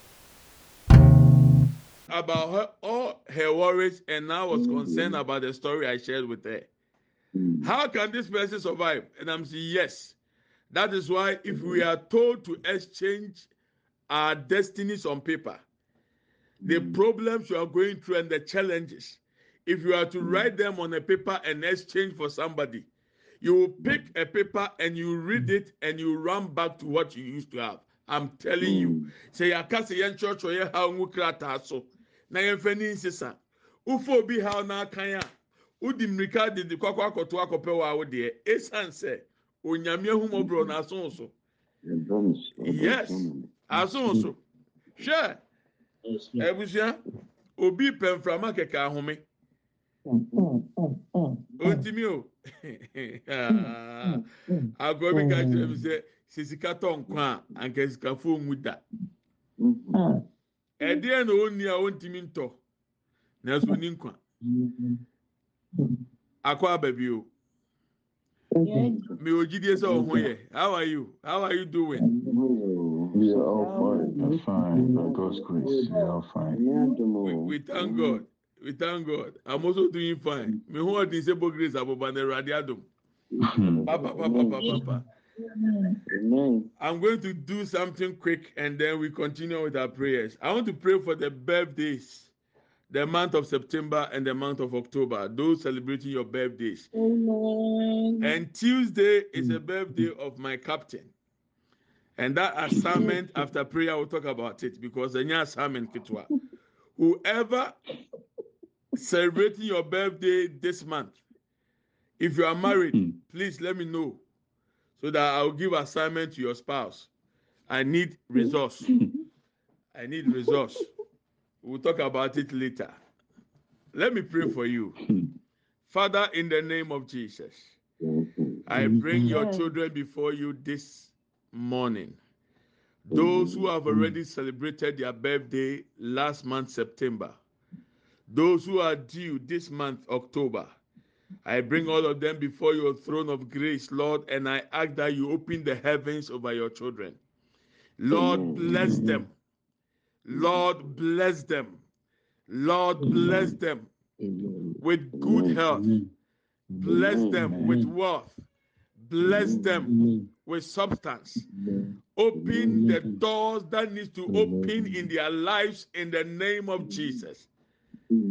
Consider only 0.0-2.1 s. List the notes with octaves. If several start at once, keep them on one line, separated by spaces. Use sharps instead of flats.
D#2 C3